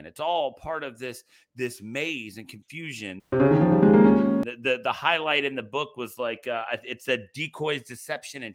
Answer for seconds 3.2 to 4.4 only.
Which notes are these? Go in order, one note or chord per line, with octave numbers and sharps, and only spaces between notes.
C3
C#3
D#3
F3
G3
G#3
A#3
C#4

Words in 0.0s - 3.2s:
It's all part of this this maze and confusion.